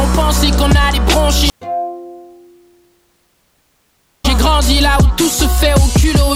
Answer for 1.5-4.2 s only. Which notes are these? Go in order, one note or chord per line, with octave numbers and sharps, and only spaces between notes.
C4 F4